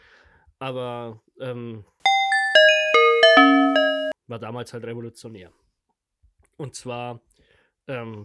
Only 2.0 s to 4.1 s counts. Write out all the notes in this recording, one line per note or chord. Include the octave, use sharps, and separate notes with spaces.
G5
A6
D#5
D#7
A#4
E5
C#4
D#5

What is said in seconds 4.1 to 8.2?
war damals halt revolutionär. Und zwar ähm,